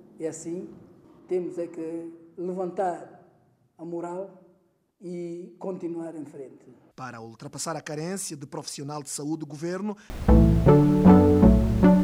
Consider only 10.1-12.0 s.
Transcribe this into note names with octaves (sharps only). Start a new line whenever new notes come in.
B1 A2 E3 A3
D3 F#3 D4 A4
F#2 F#3 B3 D4 A4
B1 A2 F#3 A3
F#3 D4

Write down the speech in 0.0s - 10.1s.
é assim, temos é que levantar a moral e continuar em frente. Para ultrapassar a carência de profissional de saúde, o governo